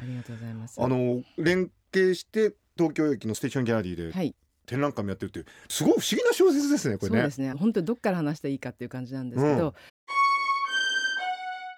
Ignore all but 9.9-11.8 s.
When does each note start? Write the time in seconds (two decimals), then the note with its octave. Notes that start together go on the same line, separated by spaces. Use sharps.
10.10 C#6
10.68 G6
11.21 F#5